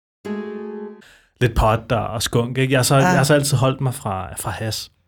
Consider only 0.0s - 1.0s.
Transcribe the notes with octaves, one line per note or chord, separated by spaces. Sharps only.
G#3 A3 F#4 G#4